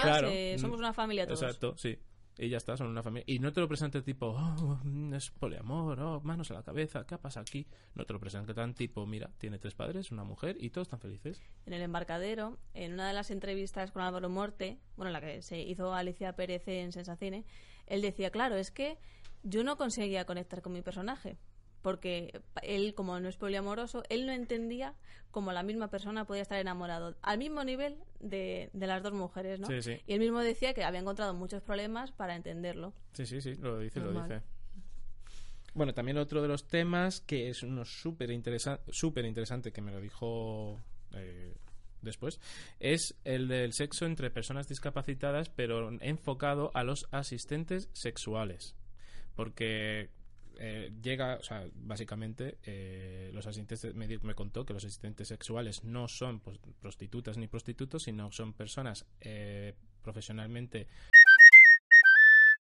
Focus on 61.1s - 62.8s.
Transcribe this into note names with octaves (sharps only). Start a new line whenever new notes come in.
A#6
G6
A#6
C7
A#6
A#6
G6
A6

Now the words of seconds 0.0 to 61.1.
Claro. eh, somos una familia todos. Exacto, sí. Y ya está, son una familia. Y no te lo presentan tipo, oh, es poliamor, oh, manos a la cabeza, ¿qué pasa aquí? No te lo presentan tipo, mira, tiene tres padres, una mujer y todos están felices. En el embarcadero, en una de las entrevistas con Álvaro Morte, bueno, la que se hizo Alicia Pérez en Sensacine, él decía, claro, es que yo no conseguía conectar con mi personaje. Porque él, como no es poliamoroso, él no entendía cómo la misma persona podía estar enamorado al mismo nivel de, de las dos mujeres, ¿no? Sí, sí. Y él mismo decía que había encontrado muchos problemas para entenderlo. Sí, sí, sí, lo dice, lo dice. Bueno, también otro de los temas que es uno súper interesante, súper interesante que me lo dijo eh, después, es el del sexo entre personas discapacitadas, pero enfocado a los asistentes sexuales. Porque eh, llega, o sea, básicamente, eh, los asistentes, me, contó que los asistentes sexuales no son pues, prostitutas ni prostitutos, sino son personas eh, profesionalmente